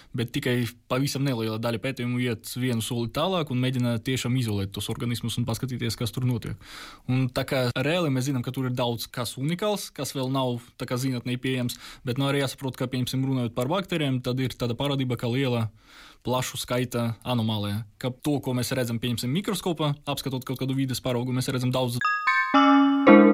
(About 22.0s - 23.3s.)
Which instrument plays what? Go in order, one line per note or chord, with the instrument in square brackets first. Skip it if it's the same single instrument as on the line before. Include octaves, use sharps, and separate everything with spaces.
[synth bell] D#6 G#6
C6 G6 A6 C#7
C#4 G#5 D6 E6 F6 F#7
G#3 D4 E4 A#4 C5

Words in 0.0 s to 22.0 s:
Bet tikai pavisam neliela daļa pētījumu iet vienu soli tālāk un mēģina tiešām izolēt tos organismus un paskatīties, kas tur notiek. Un tā kā reāli mēs zinām, ka tur ir daudz kas unikāls, kas vēl nav zinātnē pieejams. Bet nu, arī jāsaprot, ka, piemēram, runājot par baktērijām, tad ir tāda parādība, ka liela plašu skaita anomālija. Ka to, ko mēs redzam, pieņemsim, mikroskopā, apskatot kaut kādu vidas paraugu, mēs redzam daudz,